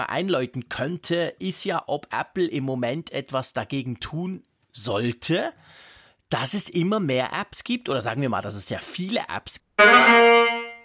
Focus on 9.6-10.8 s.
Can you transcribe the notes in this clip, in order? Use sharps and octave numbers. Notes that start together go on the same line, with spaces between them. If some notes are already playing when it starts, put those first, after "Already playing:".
G#3
A#3
B3
C3
A#3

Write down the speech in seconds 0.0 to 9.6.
mal, einläuten könnte, ist ja, ob Apple im Moment etwas dagegen tun sollte, dass es immer mehr Apps gibt, oder sagen wir mal, dass es sehr viele Apps